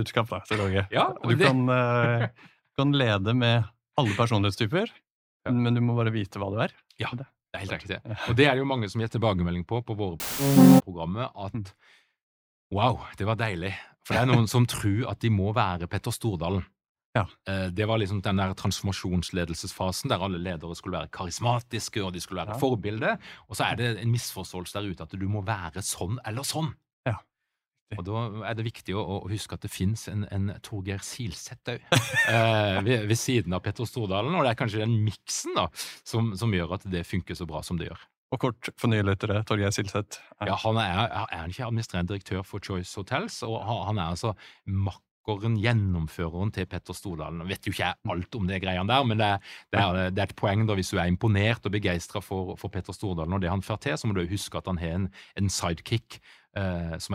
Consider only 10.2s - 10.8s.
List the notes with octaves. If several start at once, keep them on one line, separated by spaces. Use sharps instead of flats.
C#3
F#3 C4